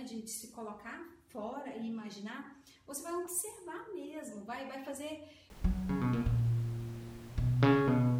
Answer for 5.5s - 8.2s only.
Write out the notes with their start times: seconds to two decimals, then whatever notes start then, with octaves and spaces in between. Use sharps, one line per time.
5.64 F#3
5.89 C#3
6.01 B2
6.13 A#2
6.26 A#2
7.38 B2
7.62 C#3
7.87 B2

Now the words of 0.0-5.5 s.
De, de se colocar fora e imaginar? Você vai observar mesmo, vai, vai fazer